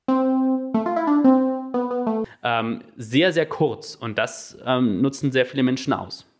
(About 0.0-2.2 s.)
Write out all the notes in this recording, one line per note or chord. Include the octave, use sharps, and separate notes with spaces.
C4
A3
F4
E4
D4
C4
B3
B3
A3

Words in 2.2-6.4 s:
ähm, sehr, sehr kurz. Und das ähm, nutzen sehr viele Menschen aus.